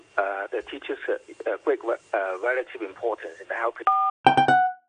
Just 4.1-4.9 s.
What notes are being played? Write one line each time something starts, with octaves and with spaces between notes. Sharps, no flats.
G5
G5
F#5